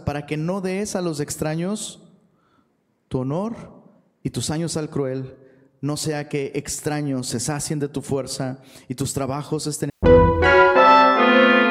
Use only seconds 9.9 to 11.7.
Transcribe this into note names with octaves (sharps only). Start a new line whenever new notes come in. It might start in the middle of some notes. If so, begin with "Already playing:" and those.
G1 E2 B4
E3 C#4 F#4 B5 F6
G3 C4 E5 A5
A3 B3 F4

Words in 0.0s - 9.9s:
para que no des a los extraños tu honor y tus años al cruel. No sea que extraños se sacien de tu fuerza y tus trabajos estén